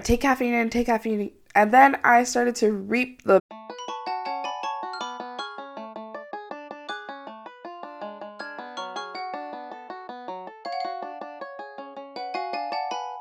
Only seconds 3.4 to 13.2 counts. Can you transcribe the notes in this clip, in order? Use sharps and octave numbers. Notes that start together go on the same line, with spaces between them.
A3
B4
B5
B4 A5 C#6
F#4 F#5 A5
C#4 F#5 A5
D5 G#5 B5
C#5 A5 C#6
F#4
F6
B3 B5 D6
B3
G#4 C#6 F6
C#4
A3
A3
D5
G#4
D4
D4
G#4 D6 F#6
C#4
A3
B4
F4
D4
G#3
G#3
D4 F6 G#6
B3
F#3 C#6 F6
G#4 C#6 F6
F#4 F#5
D4
B3
A4
F#4
B3
F#3
A4
C#5 F5
F#5
F#4 F5
D4
D4
C#5
G#4
C#4
C#4
B4 F#5
F#4 F5 G#5
D4 F5 G#5
D5 F#5 A5
B4 G#5 B5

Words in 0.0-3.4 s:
take caffeine and take caffeine, and then I started to reap the